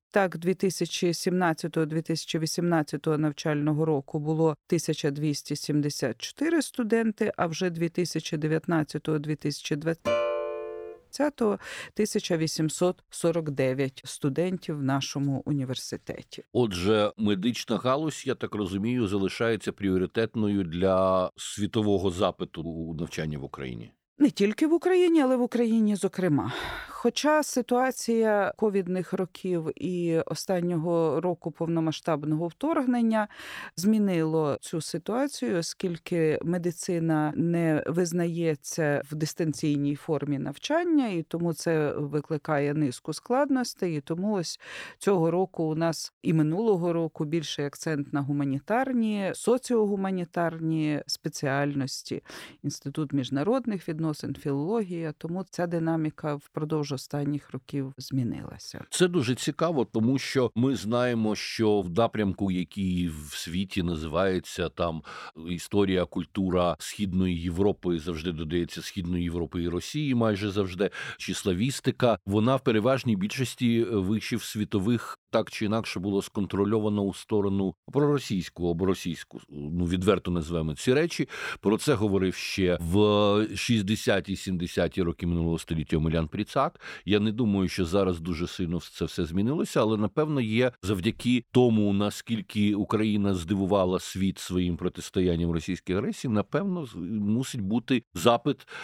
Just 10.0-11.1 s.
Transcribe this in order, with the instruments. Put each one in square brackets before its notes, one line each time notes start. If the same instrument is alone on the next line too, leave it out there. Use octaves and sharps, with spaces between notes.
[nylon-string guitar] F4 A4 B4 D5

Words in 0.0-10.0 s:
Так, 2017-2018 навчального року було 1274 студенти, а вже 2019-2020 2020-го